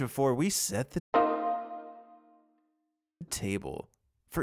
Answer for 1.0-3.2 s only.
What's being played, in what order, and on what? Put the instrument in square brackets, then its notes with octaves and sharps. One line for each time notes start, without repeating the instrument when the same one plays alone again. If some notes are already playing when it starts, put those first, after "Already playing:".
[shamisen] A#3 D#4 F4